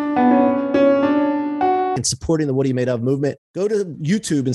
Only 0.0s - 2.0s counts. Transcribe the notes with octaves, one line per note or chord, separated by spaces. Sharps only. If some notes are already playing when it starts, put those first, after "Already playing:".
Already playing: D4
B3
C#4
C#4
D4
F#4